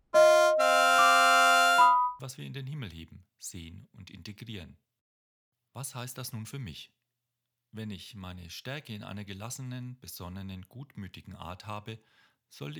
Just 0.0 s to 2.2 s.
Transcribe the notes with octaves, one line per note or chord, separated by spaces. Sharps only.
F4 D#5
C4 F5
D6
B5 D#6